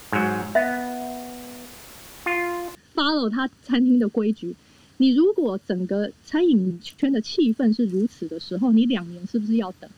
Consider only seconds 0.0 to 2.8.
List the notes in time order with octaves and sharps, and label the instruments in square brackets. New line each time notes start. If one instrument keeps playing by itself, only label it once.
[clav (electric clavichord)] G#2 F#3
[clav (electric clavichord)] B3 [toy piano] E5
[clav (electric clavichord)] F4